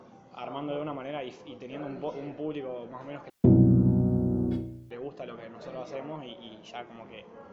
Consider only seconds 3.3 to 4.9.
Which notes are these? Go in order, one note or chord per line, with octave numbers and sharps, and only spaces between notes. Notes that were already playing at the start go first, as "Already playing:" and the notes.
C2 F#2 B2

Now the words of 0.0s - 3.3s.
armando de una manera y, y teniendo un, po- un público más o menos que